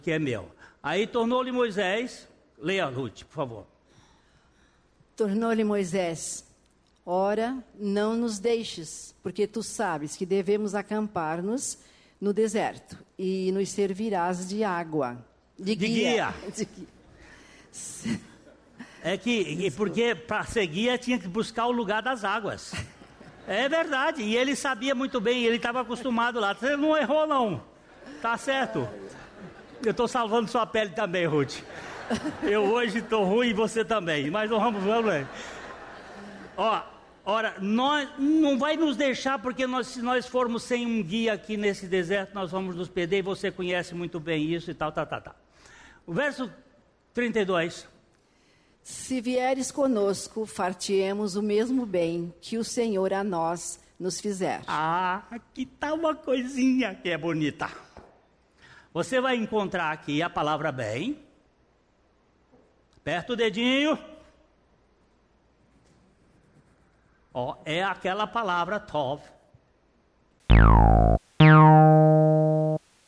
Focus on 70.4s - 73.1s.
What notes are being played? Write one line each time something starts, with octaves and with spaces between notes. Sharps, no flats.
A1
D#3